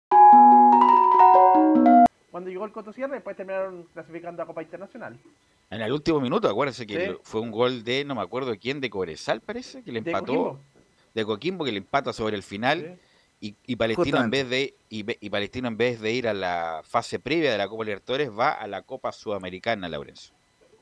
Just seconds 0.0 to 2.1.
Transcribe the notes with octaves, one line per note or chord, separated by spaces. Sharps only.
F#4 G#5 B5
B3
F#4
F#4 A#5
B5
A#5
F#4 B5
A#5
F#4 B5
F#5 A#5
F#4 C#5
D#4
B3
F5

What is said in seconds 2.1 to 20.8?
cuando llegó el Coto Sierra después terminaron clasificando a Copa Internacional. En el último minuto, acuérdense que Sí. fue un gol de, no me acuerdo quién, de Cobresal parece, que le De empató. Coquimbo. De Coquimbo, que le empata sobre el final. Y, y Palestino en vez de y, y Palestino en vez de ir a la fase previa de la Copa Libertadores va a la Copa Sudamericana, Laurencio.